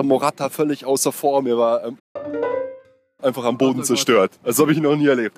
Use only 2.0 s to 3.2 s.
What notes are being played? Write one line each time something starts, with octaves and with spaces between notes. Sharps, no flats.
D5
D4
A#4
B4
C5